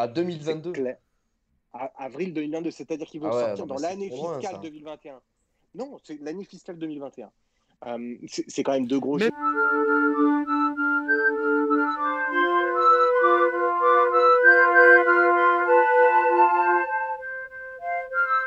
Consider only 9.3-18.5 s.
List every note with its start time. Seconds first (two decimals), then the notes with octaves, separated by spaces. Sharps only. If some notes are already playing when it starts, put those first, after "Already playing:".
Already playing: D4
9.42 E6
9.53 A4 F6
9.84 D4 F6
10.14 D4 D6
10.45 D4 E6
10.75 D4 F6
11.06 A4 G6
11.36 D4 F6
11.67 D4 E6
11.76 F6
11.85 E6
11.98 C5 D6
12.28 F4 C6
12.59 B4
12.75 E6
12.90 B4
13.12 C6
13.20 F4 D6
13.51 F4
13.81 B4 D6
14.11 B4 E6
14.42 F4 G6
14.73 B4 G6
15.04 F4 F6
15.34 B4 C6
15.65 B4 A5
15.95 F4
16.26 F4
16.56 C5
16.87 C5
17.17 C5
17.48 C5
17.79 C5 F5
18.09 C5 F6
18.27 E6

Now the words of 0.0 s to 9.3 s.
À 2022 Avril 2022, c'est-à-dire qu'ils vont ah sortir dans l'année fiscale 2021. Non, c'est l'année fiscale 2021. Euh, c'est quand même deux gros Même jeux.